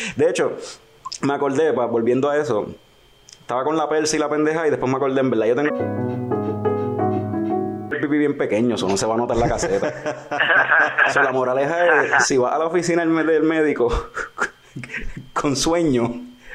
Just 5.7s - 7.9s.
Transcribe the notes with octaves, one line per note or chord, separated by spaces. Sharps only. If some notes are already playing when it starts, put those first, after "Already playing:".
Already playing: B3 C#5
G#2 B4
B2
B2
G#2 G#4
G#2 G#4
B3 G#4
B2
G#2 F#4
G#2
G#2 E4
G#2 F#4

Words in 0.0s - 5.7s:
de hecho, me acordé, pa- volviendo a eso, estaba con la persa y la pendeja y después me acordé, en verdad, yo tengo